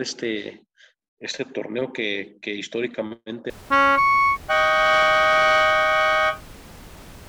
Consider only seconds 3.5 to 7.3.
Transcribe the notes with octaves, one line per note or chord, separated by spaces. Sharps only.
C#4
C#6
D#5 G5 C#6 F#6